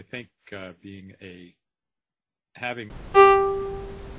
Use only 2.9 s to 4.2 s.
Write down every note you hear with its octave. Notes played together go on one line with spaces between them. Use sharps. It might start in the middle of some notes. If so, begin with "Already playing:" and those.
G4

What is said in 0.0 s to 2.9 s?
I think uh, being a, having